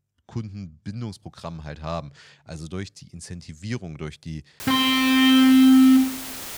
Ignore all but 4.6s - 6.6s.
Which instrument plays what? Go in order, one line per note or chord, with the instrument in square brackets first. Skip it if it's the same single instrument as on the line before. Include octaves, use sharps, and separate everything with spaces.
[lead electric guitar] C4 C6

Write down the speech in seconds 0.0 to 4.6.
Kundenbindungsprogramm halt haben. Also durch die Incentivierung, durch die,